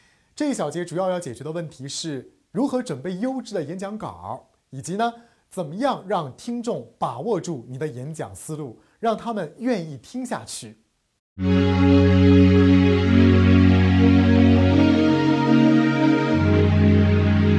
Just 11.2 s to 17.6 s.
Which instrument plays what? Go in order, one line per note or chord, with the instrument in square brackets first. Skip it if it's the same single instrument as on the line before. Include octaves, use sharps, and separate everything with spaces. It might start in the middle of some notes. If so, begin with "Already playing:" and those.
[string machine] F#2 F#3 C#4 G#4
F#2 F#3 A#3 C#4
C#3 A#3 D#4 A#4
F#2 D#3 G#3